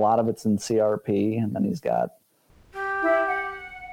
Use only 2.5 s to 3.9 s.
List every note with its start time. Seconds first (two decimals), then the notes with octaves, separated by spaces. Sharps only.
2.73 G4
3.02 E4
3.27 F#5